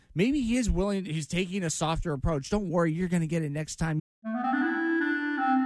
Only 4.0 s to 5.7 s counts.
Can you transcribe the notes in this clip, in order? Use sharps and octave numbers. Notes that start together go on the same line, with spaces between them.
A3
B3
C4
D4
E4
D4
C4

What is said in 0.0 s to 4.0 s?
Maybe he is willing. He's taking a softer approach. Don't worry, you're going to get it next time.